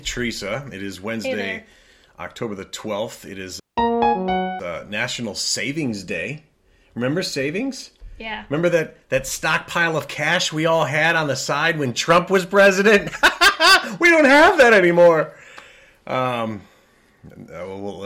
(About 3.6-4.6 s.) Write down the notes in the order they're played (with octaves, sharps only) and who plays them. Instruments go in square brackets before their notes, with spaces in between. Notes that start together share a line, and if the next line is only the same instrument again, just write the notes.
[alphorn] A#3 [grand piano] A#5
[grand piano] G#5
[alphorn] F#3
[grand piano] F#5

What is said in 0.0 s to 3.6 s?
Teresa. It is Wednesday, there. October the 12th. It is